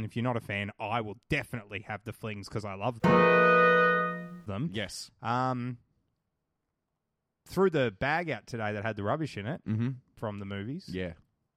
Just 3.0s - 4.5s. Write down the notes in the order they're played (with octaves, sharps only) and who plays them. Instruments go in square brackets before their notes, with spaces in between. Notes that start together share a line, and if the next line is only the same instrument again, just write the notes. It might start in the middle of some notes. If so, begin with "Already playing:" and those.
[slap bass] F3 A#3 [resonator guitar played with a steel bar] A3 G#4 A#4 [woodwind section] B4 D#5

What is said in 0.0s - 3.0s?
And if you're not a fan, I will definitely have the flings because I love